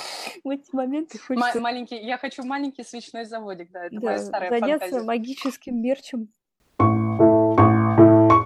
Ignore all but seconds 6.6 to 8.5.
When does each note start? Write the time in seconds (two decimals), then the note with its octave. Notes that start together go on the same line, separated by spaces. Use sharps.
6.79 A1 C#6
7.19 A2 A3 E4
7.58 A1 C#6
7.98 A2 A3 E4
8.30 C#6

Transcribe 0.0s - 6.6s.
в эти моменты. Хочется... Маленький, я хочу маленький свечной заводик, да, это да, моя старая заняться фантазия. магическим мерчем.